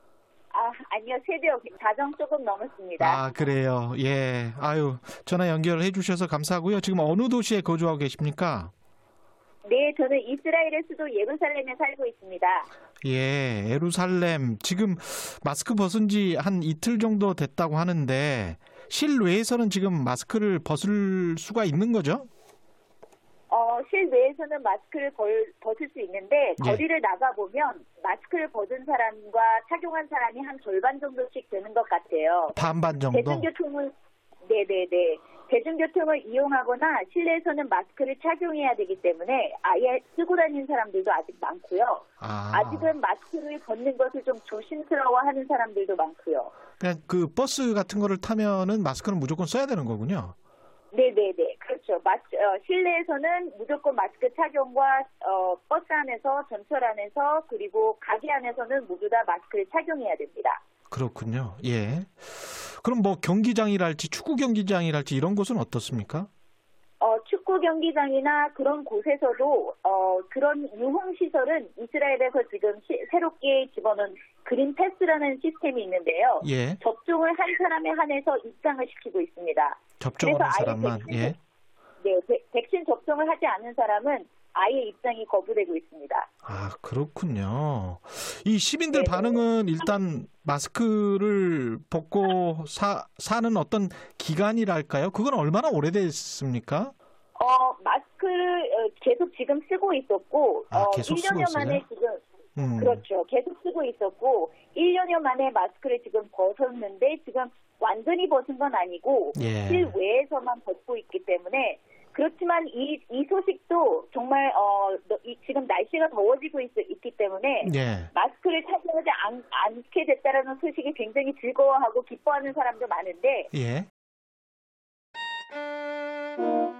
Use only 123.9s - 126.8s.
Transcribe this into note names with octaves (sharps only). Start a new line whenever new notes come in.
A#5
D4
A#3 B3 D#4 F4